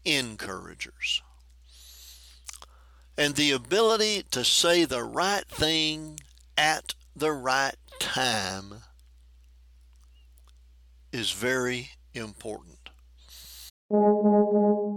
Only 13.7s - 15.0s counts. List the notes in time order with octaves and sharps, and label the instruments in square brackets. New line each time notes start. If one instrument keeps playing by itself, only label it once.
[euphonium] G#3
G#3
G#3